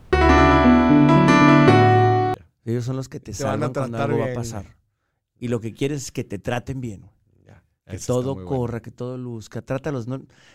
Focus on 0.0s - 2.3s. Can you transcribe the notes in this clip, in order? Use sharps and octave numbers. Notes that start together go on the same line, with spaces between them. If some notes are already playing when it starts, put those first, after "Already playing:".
D2 F#4
E4
D4
C#3 E4
E4
B3
D3
E4
F#3
D4
D3
E4
A2 F#4